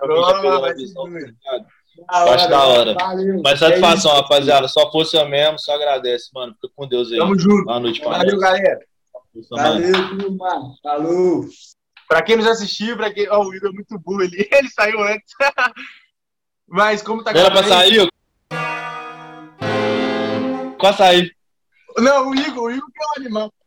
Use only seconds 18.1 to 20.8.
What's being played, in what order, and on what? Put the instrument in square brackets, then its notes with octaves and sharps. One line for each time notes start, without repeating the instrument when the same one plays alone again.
[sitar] D#3 A#3 B3
[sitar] F3 G#3 [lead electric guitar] A3 E4 [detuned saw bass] C4 [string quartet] G4 C5